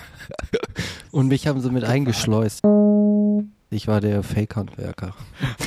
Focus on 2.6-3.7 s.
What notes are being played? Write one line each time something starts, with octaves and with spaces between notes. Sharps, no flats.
G#3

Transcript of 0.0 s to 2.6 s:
Und mich haben sie mit eingeschleust.